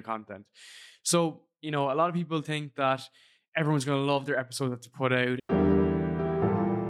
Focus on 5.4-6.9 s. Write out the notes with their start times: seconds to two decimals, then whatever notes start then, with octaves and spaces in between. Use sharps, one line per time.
5.49 E2 D3 G3 A#3 E4 G4
6.19 E4 G4
6.42 A#2 G3 A#3 F4 A4